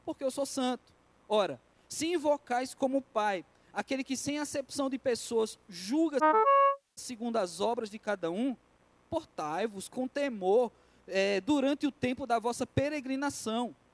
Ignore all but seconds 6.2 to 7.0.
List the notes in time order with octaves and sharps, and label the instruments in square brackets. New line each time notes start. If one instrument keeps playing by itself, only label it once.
[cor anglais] D#4
A4
C#5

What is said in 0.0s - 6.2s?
porque eu sou santo. Ora, se invocais como Pai, aquele que sem acepção de pessoas julga